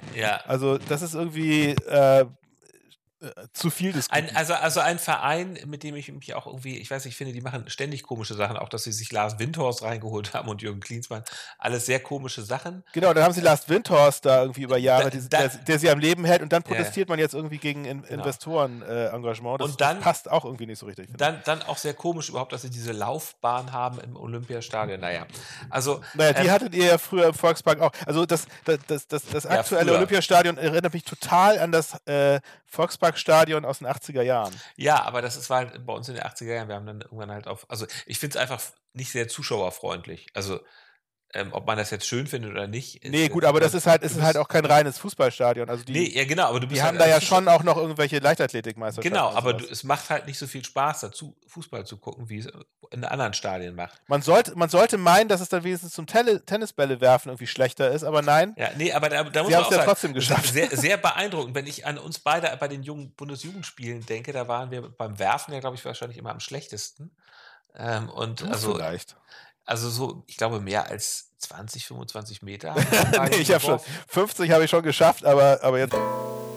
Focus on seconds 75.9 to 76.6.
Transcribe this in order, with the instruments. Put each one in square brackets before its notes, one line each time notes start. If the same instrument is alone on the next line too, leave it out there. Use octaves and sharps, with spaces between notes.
[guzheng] B2 A3 E4 [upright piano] C5